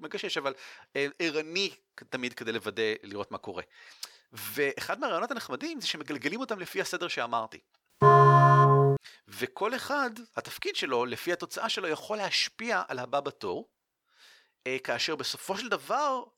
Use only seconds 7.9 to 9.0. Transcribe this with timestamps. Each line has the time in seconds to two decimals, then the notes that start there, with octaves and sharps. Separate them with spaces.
8.02 C#3 G#3 F4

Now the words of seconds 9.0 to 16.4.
וכל אחד התפקיד שלו לפי התוצאה שלו יכול להשפיע על הבא בתור אה, כאשר בסופו של דבר